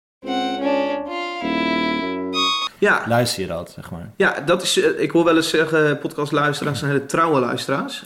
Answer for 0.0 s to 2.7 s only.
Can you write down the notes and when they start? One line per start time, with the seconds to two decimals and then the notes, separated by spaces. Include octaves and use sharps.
0.24 C#2 C4 F#5
0.60 C#4 D4
1.07 F4 F5
1.42 D#1 E4
2.02 F#2
2.34 C#6 D#6